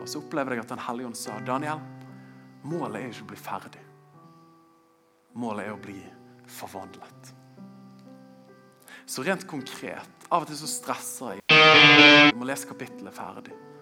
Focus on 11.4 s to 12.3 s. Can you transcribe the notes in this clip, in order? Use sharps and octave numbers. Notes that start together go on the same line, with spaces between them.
D#3
D3
D3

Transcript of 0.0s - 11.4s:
og Så opplevde jeg at Den hellige ånd sa Daniel, målet er ikke å bli ferdig. Målet er å bli forvandlet. Så rent konkret, av og til så stresser jeg.